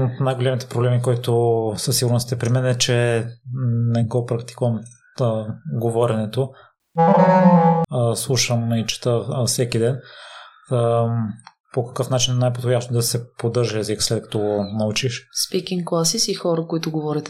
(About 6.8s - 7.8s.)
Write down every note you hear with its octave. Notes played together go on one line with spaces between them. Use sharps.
E3
G3
F3
F#3
F#3
F3
E3